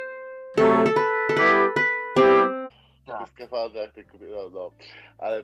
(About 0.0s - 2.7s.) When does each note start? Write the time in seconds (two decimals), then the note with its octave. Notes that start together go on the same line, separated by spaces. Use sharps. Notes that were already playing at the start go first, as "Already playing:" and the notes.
Already playing: C5
0.57 C3 F#3 A3 A4
0.86 A4
0.96 B4
1.29 A4
1.36 G3 B3 E4 G4 B4
1.76 B4
2.16 G3 B3 C4 E4 G4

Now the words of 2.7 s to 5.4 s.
Tak. W skafandrach, tylko, no, no. Ale